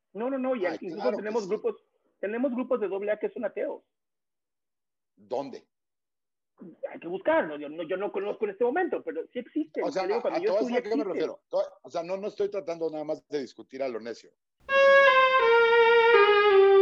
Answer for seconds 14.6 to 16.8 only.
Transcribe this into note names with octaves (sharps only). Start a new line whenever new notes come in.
C#5
C5
A#4
G#4
G4